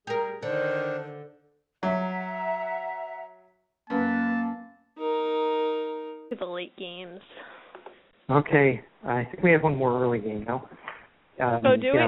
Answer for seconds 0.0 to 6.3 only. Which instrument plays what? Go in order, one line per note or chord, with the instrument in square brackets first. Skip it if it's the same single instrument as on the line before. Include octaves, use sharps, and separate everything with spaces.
[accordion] G3 [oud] G4 A#4 [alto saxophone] G#4
[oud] D3 [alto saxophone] D#3 [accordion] D4 [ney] C5
[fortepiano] F#3 [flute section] E5 F#5 A#5
[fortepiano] F#2 [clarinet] A#3 [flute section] B4 [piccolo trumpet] A5
[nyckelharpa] D#4 A#4